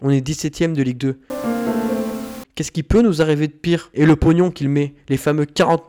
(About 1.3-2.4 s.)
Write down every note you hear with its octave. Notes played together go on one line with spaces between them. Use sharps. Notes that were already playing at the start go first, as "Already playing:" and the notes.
Already playing: C4 D4
A#3
A3
C4